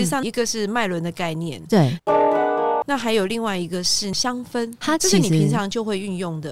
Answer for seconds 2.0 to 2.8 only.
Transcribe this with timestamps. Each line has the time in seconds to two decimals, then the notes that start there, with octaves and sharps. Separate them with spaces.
2.07 G#3 D4 A#4 A5
2.31 B4 F#5
2.57 A#3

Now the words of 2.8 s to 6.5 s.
那还有另外一个是香氛，它这是你平常就会运用的。